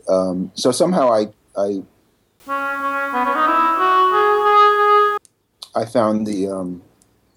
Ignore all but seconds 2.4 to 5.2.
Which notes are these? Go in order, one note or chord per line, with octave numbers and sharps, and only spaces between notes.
C#4
C#4
B3
C#4
D#4
E4
F#4
G#4
G#4
G#4